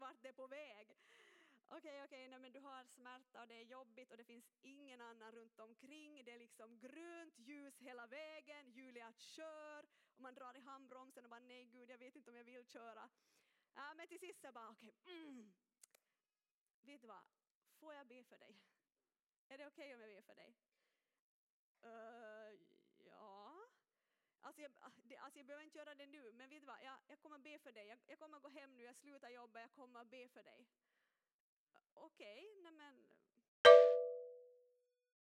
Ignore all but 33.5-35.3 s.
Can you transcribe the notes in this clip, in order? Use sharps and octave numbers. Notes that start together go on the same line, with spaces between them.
B4 D5 E5 D6